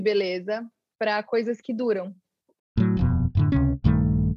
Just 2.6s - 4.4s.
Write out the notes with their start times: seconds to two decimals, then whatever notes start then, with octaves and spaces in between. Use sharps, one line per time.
2.77 A2 F#3
2.97 D#1 F2 B2
3.35 F#2 A2 D3
3.52 C#2 C3 C#4
3.84 A#1 G2 D#3 A3